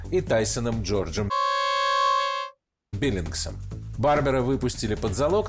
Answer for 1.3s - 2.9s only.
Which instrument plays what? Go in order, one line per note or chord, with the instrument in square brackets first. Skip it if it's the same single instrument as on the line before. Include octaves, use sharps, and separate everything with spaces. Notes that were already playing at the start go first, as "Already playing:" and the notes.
[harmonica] C5 C#5